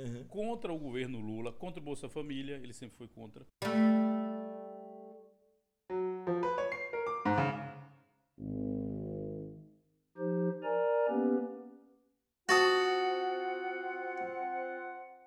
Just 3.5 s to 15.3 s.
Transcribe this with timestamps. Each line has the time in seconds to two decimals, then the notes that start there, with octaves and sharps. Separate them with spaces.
3.62 G3 A3
5.90 F#3
6.27 F3
6.43 B4
6.58 C#5
6.72 C7
6.93 A#4
7.07 D6
7.25 G#2
7.38 C#3
8.39 G#1
10.18 F3 D#4 G4 C5
10.63 A#4 D5 G#5 A#5
11.09 A#3 B3 C#4 G4 B4
12.49 C4 F4 F#4 F#5 A5 D#6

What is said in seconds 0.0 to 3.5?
contra o governo Lula, contra o Bolsa Família, ele sempre foi contra,